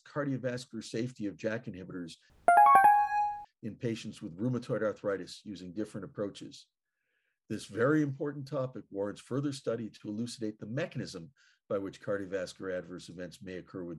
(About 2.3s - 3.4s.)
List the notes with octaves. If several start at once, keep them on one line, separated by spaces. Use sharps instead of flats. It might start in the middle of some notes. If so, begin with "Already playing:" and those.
F5
G#5
C#6
G5
G#5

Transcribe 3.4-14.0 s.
in patients with rheumatoid arthritis using different approaches. This very important topic warrants further study to elucidate the mechanism by which cardiovascular adverse events may occur with